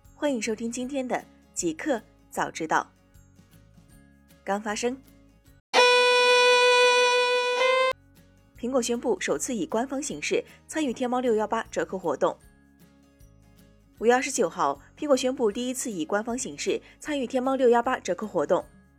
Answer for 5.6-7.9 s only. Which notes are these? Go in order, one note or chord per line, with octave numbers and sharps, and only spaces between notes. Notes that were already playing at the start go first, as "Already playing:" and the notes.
B4
C5